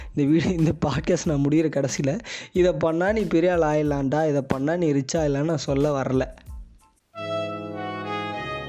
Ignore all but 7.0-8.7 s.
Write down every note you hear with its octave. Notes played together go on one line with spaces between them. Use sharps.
G#2 E3 E5
F#4
G#4
C#2 B2 D#5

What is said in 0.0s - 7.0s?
இந்த வீடியோ இந்த பாட்காஸ்ட் நான் முடிகிற கடைசியில் இதை பண்ணால் நீ பெரிய ஆள் ஆயிடலான்டா இதை பண்ணால் நீ ரிச் ஆயிடலான்னு நான் சொல்ல வரல.